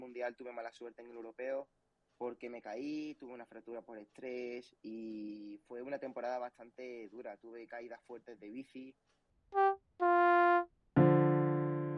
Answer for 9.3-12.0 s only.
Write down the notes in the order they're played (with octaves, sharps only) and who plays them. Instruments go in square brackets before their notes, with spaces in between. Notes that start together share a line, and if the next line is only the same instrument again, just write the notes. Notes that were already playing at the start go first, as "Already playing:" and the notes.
[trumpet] G4
F4
[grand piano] D3 F3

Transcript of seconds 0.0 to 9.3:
Mundial tuve mala suerte en el Europeo porque me caí, tuve una fractura por estrés y fue una temporada bastante dura. Tuve caídas fuertes de bici